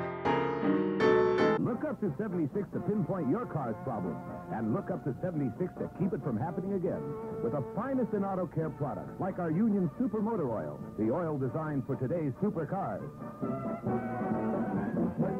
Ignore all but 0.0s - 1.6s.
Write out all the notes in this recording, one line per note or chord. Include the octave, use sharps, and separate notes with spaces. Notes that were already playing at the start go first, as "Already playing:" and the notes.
Already playing: F2 C3 F3
D2 C#3 F3 A3 G#4 A#4
G2 D#3 F#3
C#2 B2 F#3 A4
A2 E3 G#3 A4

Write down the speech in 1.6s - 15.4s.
Look up to 76 to pinpoint your car's problem. And look up to 76 to keep it from happening again. With the finest in auto care products, like our Union Super Motor Oil, the oil designed for today's supercars. When